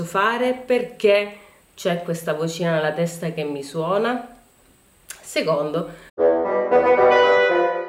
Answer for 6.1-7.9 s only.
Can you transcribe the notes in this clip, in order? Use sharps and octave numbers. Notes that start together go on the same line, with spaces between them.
E2
B2 G3
E2 B3
B3
B2 G3
B4
G2
F3